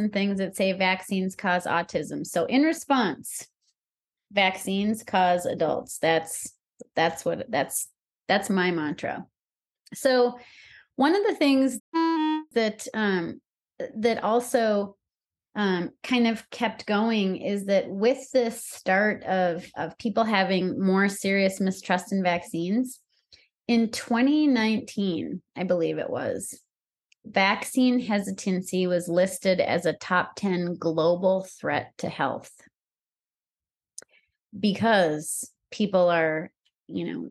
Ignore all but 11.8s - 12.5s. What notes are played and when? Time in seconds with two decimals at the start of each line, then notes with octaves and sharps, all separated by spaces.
11.95 E4
12.17 D#4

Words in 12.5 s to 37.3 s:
that um that also um, kind of kept going is that with this start of of people having more serious mistrust in vaccines in 2019 i believe it was vaccine hesitancy was listed as a top 10 global threat to health. Because people are you know